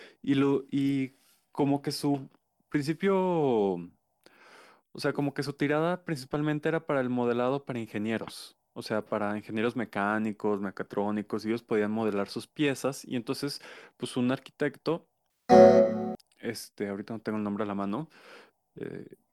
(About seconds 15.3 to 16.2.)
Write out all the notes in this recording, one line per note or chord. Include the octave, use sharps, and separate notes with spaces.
A2 F#3 B3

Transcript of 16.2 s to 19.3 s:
este, ahorita no tengo el nombre a la mano, eh,